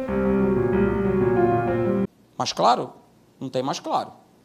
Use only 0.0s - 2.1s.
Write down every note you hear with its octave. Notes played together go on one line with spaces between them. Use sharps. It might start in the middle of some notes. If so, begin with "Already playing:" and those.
Already playing: C4
C2
C2
F#3
A#2
C2
C2
F#3
A#2
F4
A#2
C4
G3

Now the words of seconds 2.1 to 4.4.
Mais claro? Não tem mais claro.